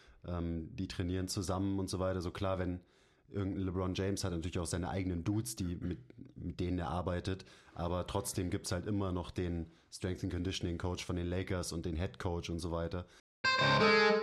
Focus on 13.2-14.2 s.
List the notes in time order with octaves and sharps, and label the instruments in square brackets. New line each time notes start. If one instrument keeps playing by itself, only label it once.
[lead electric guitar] C5
C#2 C5
[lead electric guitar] G#3 [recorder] A4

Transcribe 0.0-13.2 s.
ähm, die trainieren zusammen und so weiter. So klar, wenn irgendein LeBron James hat natürlich auch seine eigenen Dudes, die mit, mit denen er arbeitet, aber trotzdem gibt's halt immer noch den Strength and Conditioning Coach von den Lakers und den Head Coach und so weiter.